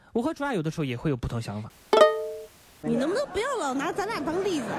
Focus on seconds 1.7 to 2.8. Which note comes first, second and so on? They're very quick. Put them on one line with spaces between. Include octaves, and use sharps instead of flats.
A4 E5 D#5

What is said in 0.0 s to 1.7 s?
我和朱亚有的时候也会有不同想法。